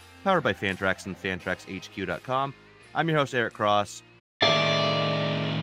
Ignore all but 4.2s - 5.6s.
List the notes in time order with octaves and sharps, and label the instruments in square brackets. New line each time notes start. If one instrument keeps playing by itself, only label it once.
[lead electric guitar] A2 D#3 [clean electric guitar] G#4 E5 F5 [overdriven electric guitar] D5